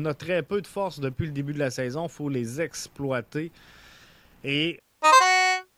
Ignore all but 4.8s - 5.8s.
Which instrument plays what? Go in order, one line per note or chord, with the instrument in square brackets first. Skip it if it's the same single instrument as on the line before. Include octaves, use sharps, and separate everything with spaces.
[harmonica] D#4
C5
F#4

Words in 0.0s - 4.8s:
a très peu de force depuis le début de la saison. Il faut les exploiter. Et